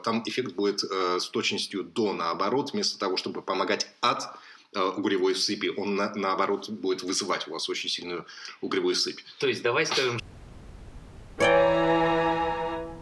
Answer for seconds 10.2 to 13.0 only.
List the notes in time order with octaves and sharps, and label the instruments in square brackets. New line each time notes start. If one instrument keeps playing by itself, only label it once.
[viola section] E3 G#5 A#5 [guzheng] C#5 D5 G5